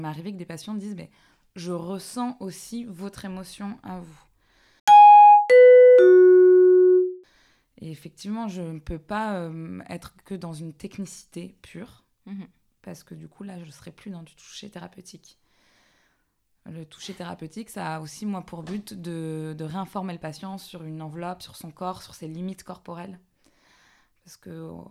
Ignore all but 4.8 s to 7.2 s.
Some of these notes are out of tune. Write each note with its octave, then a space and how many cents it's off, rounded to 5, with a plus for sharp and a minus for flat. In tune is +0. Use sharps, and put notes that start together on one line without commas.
G#5 -5
B4 +20
F#4 -20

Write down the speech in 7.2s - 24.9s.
Et effectivement, je ne peux pas être que dans une technicité pure, mm-hmm. Parce que du coup, là, je ne serai plus dans du toucher thérapeutique. Le toucher thérapeutique, ça a aussi, moi, pour but de, réinformer le patient sur une enveloppe, sur son corps, sur ses limites corporelles. Parce que, euh,